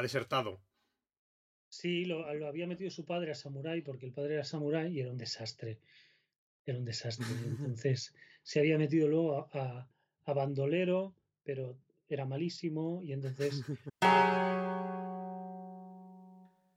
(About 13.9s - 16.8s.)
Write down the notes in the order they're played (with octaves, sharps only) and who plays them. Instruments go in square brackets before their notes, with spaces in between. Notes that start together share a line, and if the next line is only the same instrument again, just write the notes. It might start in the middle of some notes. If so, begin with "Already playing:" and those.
[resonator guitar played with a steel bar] F#3 G4 G#4 C#5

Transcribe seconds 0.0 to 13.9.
desertado. Sí, lo, lo había metido su padre a samurái porque el padre era samurái y era un desastre era un desastre. Entonces se había metido luego a, bandolero, pero era malísimo y entonces